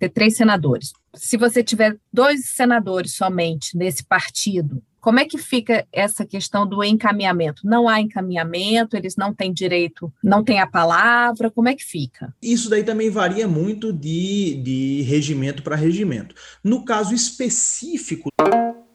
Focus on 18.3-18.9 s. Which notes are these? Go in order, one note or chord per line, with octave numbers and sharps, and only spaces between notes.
D#3
G3
A#3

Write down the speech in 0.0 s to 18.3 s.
ter três senadores. Se você tiver dois senadores somente nesse partido, como é que fica essa questão do encaminhamento? Não há encaminhamento, eles não têm direito, não têm a palavra, como é que fica? Isso daí também varia muito de, de regimento para regimento. No caso específico